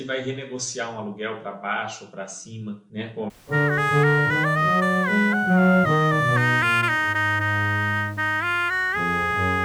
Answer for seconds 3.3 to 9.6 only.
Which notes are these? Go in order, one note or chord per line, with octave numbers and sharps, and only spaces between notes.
D3 A#4
F#4
G#4
D3
A#4
D#3 B4
D5
D#5
F#3
D5
G#3 B4
F#5
F#3
F5
D#3 D#5
D5
B2
D#4
A#2 F4
F4
D#4
G#2
D#4
D#4
D#4
F4
F#4
F2 G#4
F#2